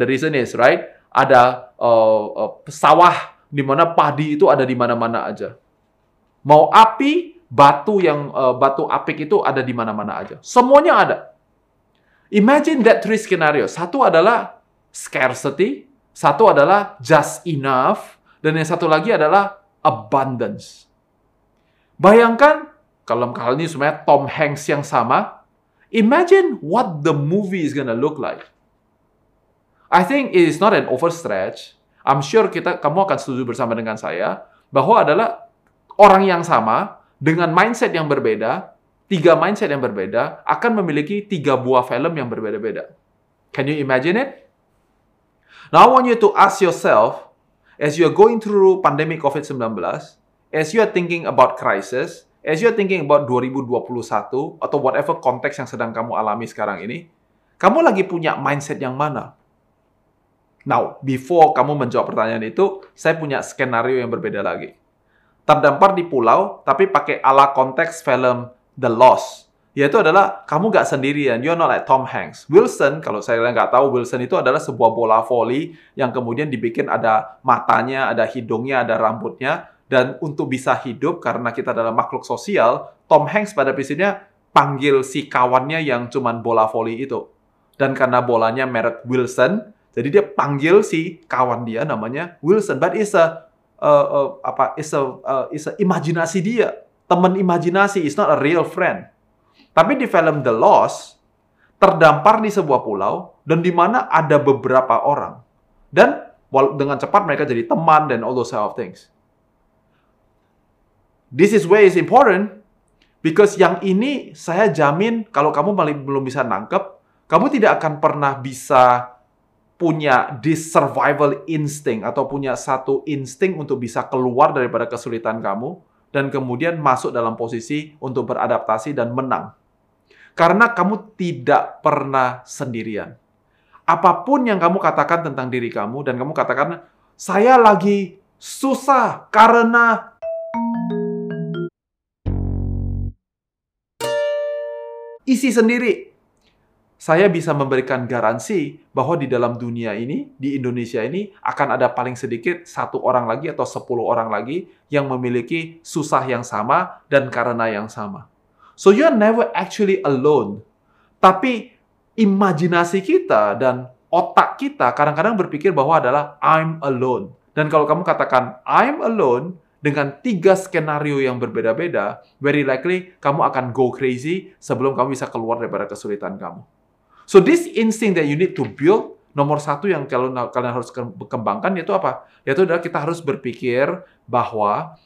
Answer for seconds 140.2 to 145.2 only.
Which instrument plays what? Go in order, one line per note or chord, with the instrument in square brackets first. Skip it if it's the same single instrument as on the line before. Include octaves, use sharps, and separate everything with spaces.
[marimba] E5
A#3
F3
G#4
E3
F4
[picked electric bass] F#1
[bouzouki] A#4 D5